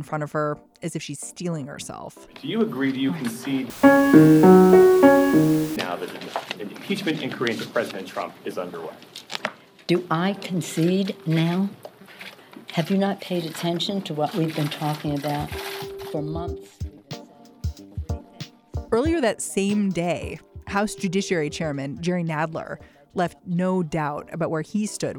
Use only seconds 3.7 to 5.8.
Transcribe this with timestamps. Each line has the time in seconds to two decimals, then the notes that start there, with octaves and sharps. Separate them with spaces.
3.83 C#4
4.13 D#3
4.43 F#3
4.73 F#4
5.03 C#4
5.33 D#3